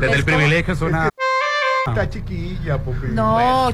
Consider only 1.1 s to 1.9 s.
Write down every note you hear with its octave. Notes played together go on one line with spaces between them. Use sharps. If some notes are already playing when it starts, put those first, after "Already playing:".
C5
D5
C5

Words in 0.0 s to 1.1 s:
Desde el privilegio Es que suena...